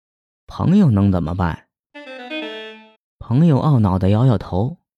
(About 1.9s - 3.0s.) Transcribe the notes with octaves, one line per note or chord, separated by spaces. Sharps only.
D4
C4
B3
D#4
A3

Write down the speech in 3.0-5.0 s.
朋友懊恼的摇摇头，